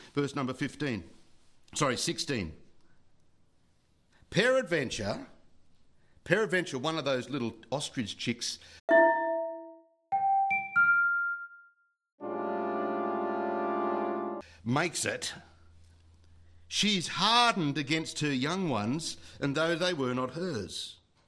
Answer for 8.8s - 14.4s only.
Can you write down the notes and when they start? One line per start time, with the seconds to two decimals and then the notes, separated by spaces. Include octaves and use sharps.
8.89 E4 E5
10.12 G5
10.51 D7
10.76 F6
12.22 A2 G3 G#3 C#4 D4 F4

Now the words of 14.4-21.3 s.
makes it She's hardened against her young ones, and though they were not hers.